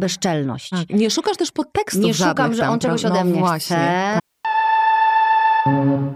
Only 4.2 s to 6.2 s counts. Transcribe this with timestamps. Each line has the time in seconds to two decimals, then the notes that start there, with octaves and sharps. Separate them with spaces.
4.45 A5
5.66 C#3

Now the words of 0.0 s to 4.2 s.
bezczelność. Tak. Nie szukasz też podtekstów Nie szukam, że tam, on czegoś ode mnie no właśnie, chce,